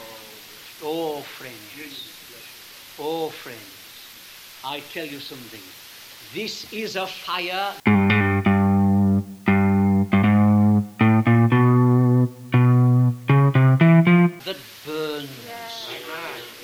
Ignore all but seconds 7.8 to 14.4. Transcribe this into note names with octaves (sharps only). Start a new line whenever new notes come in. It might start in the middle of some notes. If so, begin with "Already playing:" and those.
G#2
G2
G#2
G2
G2
G2
G2
G#2
A2
A#2
B2
B2
C#3
C3
E3
F3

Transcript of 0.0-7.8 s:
Oh, friends. Oh, friends. I tell you something. This is a fire